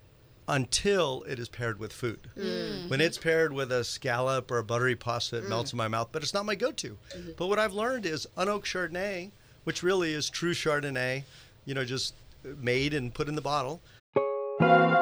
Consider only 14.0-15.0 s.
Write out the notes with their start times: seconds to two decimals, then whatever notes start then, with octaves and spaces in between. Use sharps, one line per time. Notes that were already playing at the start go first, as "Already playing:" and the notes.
14.16 G#4 C#5
14.60 E3 A#3 C4 F#4 B4 F5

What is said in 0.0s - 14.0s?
until it is paired with food. Mm. Mm-hmm. When it's paired with a scallop or a buttery pasta, it mm. melts in my mouth, but it's not my go to. But what I've learned is unoaked Chardonnay, which really is true Chardonnay, you know, just made and put in the bottle,